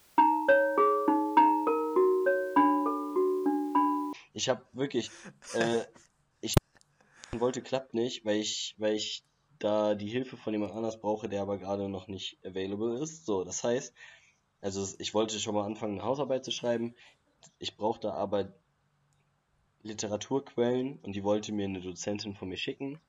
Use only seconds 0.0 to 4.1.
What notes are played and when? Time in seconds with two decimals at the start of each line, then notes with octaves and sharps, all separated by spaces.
0.18 D#4 A#5
0.48 C#5
0.78 G#4
1.08 D#4
1.37 D#4 A#5
1.67 A#4
1.96 F#4
2.26 C#5
2.56 D4 B5
2.86 A4
3.16 F#4
3.46 D4
3.75 D4 B5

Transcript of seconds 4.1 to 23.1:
Ich habe wirklich, äh, ich wollte, klappt nicht, weil ich, weil ich da die Hilfe von jemand anders brauche, der aber gerade noch nicht available ist. So, das heißt, also ich wollte schon mal anfangen, eine Hausarbeit zu schreiben. Ich brauchte aber Literaturquellen und die wollte mir eine Dozentin von mir schicken.